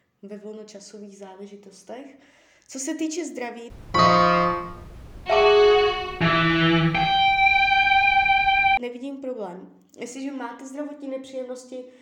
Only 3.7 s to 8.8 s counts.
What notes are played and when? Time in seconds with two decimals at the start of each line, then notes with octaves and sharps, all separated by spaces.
3.94 F3 D#4 B5 C#6
5.29 F#4 G#4 E5 A5 D6
6.22 E3
6.95 G5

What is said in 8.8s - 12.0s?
nevidím problém. Jestliže máte zdravotní nepříjemnosti,